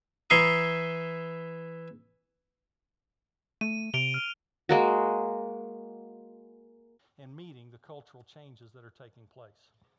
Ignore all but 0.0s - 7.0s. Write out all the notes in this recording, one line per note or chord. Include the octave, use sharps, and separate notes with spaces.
E3 E4 A#5 C6 C#6 D#6
A3 D#7
C3 D7 F7 G7
F6
G#3 A#3 F#4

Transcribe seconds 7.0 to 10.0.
in meeting the cultural changes that are taking place.